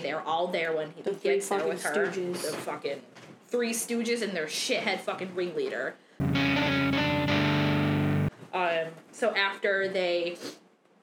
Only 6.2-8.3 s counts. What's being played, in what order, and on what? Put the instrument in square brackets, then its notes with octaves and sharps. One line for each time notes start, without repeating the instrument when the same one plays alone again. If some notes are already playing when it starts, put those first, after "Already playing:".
Already playing: [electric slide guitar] F2 C#3 G3
C#4
D4
C#4
C#4
D4
G2 D3 A3 D4